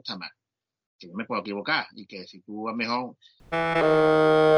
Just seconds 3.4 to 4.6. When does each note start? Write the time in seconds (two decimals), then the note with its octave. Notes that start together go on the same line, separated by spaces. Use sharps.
3.52 E3
3.74 E3
3.82 D#3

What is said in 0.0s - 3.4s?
está mal. Que no me puedo equivocar, y que si tú a mejor